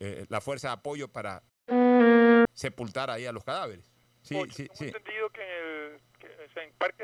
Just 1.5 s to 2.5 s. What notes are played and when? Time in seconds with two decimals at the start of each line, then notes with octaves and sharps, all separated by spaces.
1.70 B3
2.01 A#3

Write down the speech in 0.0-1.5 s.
eh, la fuerza de apoyo para